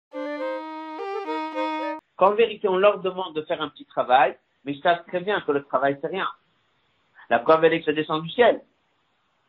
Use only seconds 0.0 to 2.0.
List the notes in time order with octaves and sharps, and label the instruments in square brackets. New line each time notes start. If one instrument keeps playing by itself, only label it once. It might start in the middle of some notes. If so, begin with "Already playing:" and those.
[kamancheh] D4 [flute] C5
[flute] D5
[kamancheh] D#4 [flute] C5
[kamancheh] G4 [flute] A#4
[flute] A4
[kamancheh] D#4 [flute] A#4
[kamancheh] D#4 [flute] C5
[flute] C5
D5